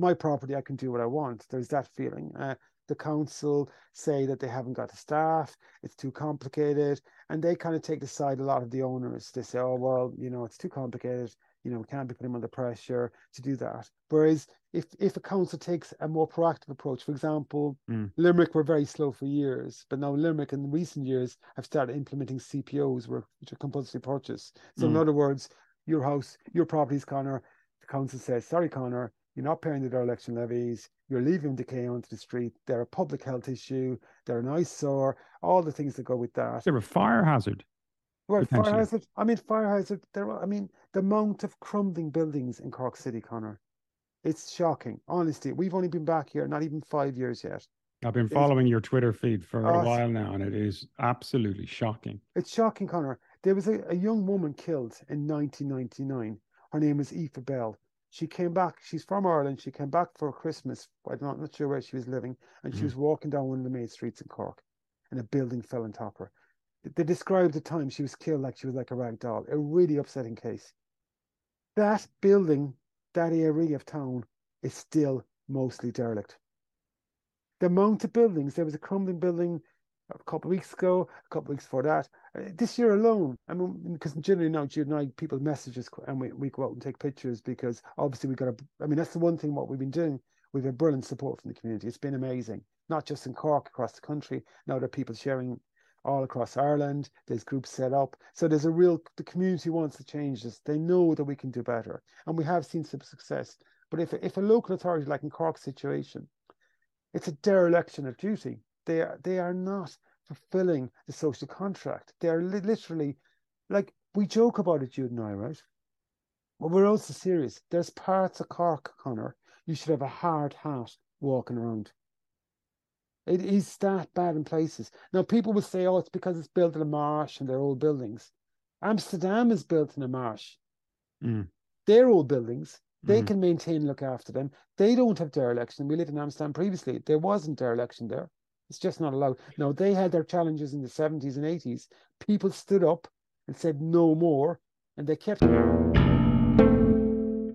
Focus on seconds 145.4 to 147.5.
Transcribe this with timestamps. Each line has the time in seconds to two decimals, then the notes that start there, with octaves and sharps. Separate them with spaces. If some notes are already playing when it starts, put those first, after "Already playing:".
145.42 E2 A#2
145.94 F1 A#1 G2
146.59 A3 C4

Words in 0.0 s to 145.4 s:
my property. I can do what I want. There's that feeling. Uh, the council say that they haven't got the staff, it's too complicated, and they kind of take the side a lot of the owners. They say, oh, well, you know, it's too complicated you know, we can't be putting them under pressure to do that. Whereas if if a council takes a more proactive approach, for example, mm. Limerick were very slow for years, but now Limerick in recent years have started implementing CPOs, which are compulsory purchase. So mm. in other words, your house, your properties, Connor, the council says, sorry, Connor, you're not paying the dereliction levies, you're leaving decay onto the street, they're a public health issue, they're an eyesore, all the things that go with that. They're a fire hazard. Well, fire hazard. I mean, fire hazard. There. I mean, the amount of crumbling buildings in Cork City, Connor. It's shocking. Honestly, we've only been back here not even five years yet. I've been following it's, your Twitter feed for a while now, and it is absolutely shocking. It's shocking, Connor. There was a, a young woman killed in 1999. Her name was Aoife Bell. She came back. She's from Ireland. She came back for Christmas. I'm not, not sure where she was living, and mm. she was walking down one of the main streets in Cork, and a building fell on top of her they described the time she was killed like she was like a rag doll. A really upsetting case. That building, that area of town, is still mostly derelict. The amount of buildings, there was a crumbling building a couple of weeks ago, a couple of weeks before that. Uh, this year alone, I mean, because generally now, Jude and I, people message us and we, we go out and take pictures because obviously we got to, I mean, that's the one thing what we've been doing. We've had brilliant support from the community. It's been amazing, not just in Cork, across the country. Now there are people sharing all across Ireland. There's groups set up. So there's a real, the community wants to change this. They know that we can do better. And we have seen some success. But if, if a local authority, like in Cork situation, it's a dereliction of duty. They are, they are not fulfilling the social contract. They are li- literally, like, we joke about it, Jude and I, right? But we're also serious. There's parts of Cork, Connor, you should have a hard hat walking around. It is that bad in places. Now, people will say, oh, it's because it's built in a marsh and they're old buildings. Amsterdam is built in a marsh. Mm. They're old buildings. They mm. can maintain and look after them. They don't have dereliction. We lived in Amsterdam previously. There wasn't dereliction there. It's just not allowed. Now, they had their challenges in the 70s and 80s. People stood up and said no more. And they kept